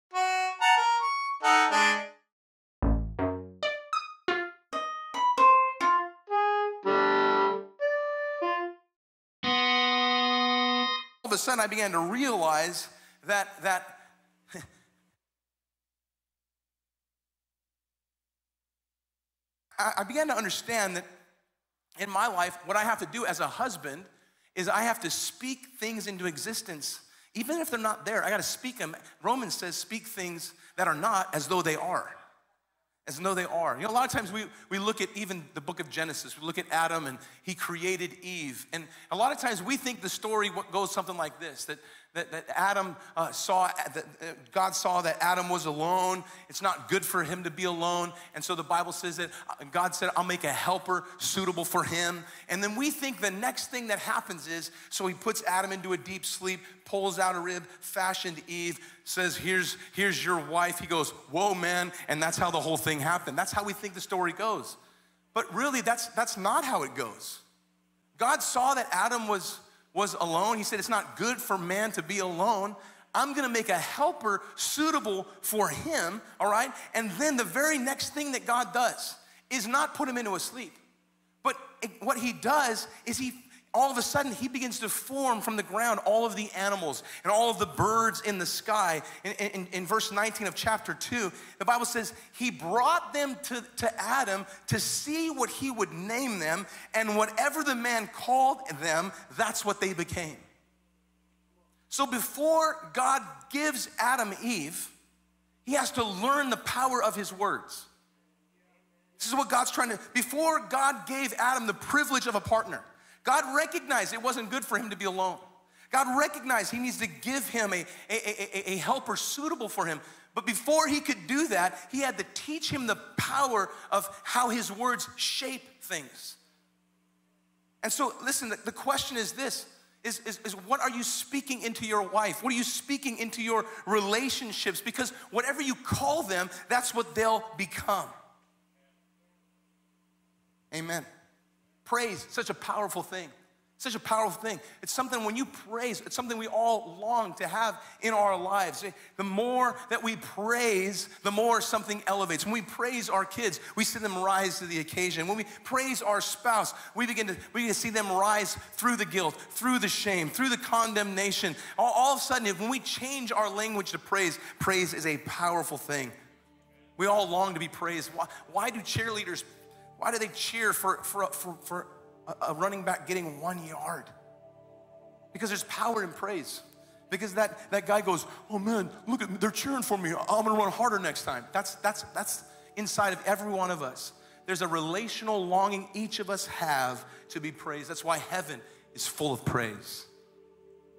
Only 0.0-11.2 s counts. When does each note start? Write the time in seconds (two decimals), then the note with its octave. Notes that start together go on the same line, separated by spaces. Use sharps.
0.14 F#4
0.61 F#5 A5 A#5
0.77 A#4
1.01 C#6
1.43 D#4 A4 F#5
1.71 G#3 D4
2.82 A1
3.19 F#2
3.63 D5
3.93 D#6
4.28 F4
4.73 D#5
5.14 B5
5.38 C5
5.81 F4
6.30 G#4
6.86 G3 A3 D4
7.81 D5
8.42 F4
9.44 B3 C6 D#6 A#6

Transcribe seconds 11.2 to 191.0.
of a sudden I began to realize that, that I began to understand that in my life, what I have to do as a husband is I have to speak things into existence. Even if they're not there, I gotta speak them. Romans says, speak things that are not as though they are as though they are. You know, a lot of times we, we look at even the book of Genesis, we look at Adam and he created Eve. And a lot of times we think the story goes something like this that, that, that Adam uh, saw, that uh, God saw that Adam was alone. It's not good for him to be alone. And so the Bible says that uh, God said, I'll make a helper suitable for him. And then we think the next thing that happens is so he puts Adam into a deep sleep, pulls out a rib, fashioned Eve, says, Here's, here's your wife. He goes, Whoa, man. And that's how the whole thing happened. That's how we think the story goes. But really, that's, that's not how it goes. God saw that Adam was was alone. He said, It's not good for man to be alone. I'm gonna make a helper suitable for him, all right? And then the very next thing that God does is not put him into a sleep. But what he does is he all of a sudden he begins to form from the ground all of the animals and all of the birds in the sky. In, in, in, verse 19 of chapter 2, the Bible says he brought them to, to Adam to see what he would name them, and whatever the man called them, that's what they became. So before God gives Adam Eve, he has to learn the power of his words. This is what God's trying to, before God gave Adam the privilege of a partner, God recognized it wasn't good for him to be alone. God recognized he needs to give him a, a, a, a, helper suitable for him. But before he could do that, he had to teach him the power of how his words shape things. And so, listen, the, the question is this is, is, is what are you speaking into your wife? What are you speaking into your relationships? Because whatever you call them, that's what they'll become. Amen. Praise, such a powerful thing. Such a powerful thing. It's something when you praise, it's something we all long to have in our lives. Eh, the more that we praise, the more something elevates. When we praise our kids, we see them rise to the occasion. When we praise our spouse, we begin to, we begin to see them rise through the guilt, through the shame, through the condemnation. All, all of a sudden, when we change our language to praise, praise is a powerful thing. We all long to be praised. Why, why do cheerleaders why do they cheer for, for, for, for a running back getting one yard? Because there's power in praise. Because that, that guy goes, oh man, look at they're cheering for me. I'm gonna run harder next time. That's, that's, that's inside of every one of us. there's a relational longing each of us have to be praised. That's why heaven is full of praise.